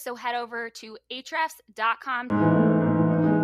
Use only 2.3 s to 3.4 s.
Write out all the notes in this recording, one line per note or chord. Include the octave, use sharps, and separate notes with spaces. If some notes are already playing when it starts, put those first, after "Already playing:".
Already playing: G#2 G#3
E3
A3
G#2
G#2
E3
D#4
G#3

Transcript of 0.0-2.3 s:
So head over to ahrefs.com